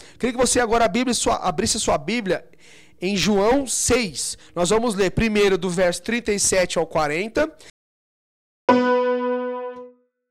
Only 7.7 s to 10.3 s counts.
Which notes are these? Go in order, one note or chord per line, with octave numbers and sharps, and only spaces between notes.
B3 B4